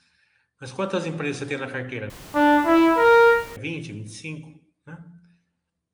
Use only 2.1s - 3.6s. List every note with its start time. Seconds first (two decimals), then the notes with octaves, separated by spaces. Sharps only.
2.35 D4
2.66 E4
2.98 A#4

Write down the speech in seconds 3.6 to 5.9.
20, 25? Né?